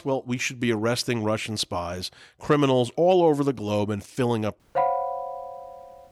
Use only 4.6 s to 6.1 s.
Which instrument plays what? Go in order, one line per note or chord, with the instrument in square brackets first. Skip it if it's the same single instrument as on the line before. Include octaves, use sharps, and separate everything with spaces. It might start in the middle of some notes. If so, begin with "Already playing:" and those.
[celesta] C5 C#5 F5 F#5 B5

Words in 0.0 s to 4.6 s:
Well, we should be arresting Russian spies, criminals all over the globe, and filling up